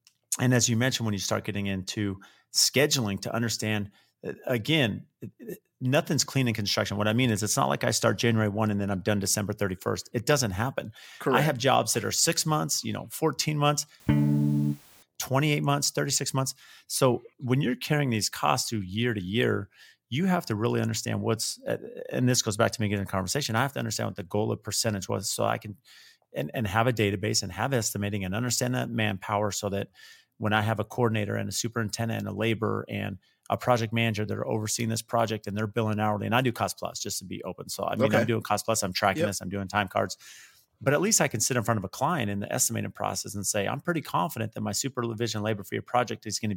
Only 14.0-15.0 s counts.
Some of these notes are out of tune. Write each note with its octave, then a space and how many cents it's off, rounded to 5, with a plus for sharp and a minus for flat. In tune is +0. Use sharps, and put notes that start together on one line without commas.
D3 -45 A3 -35 D4 +0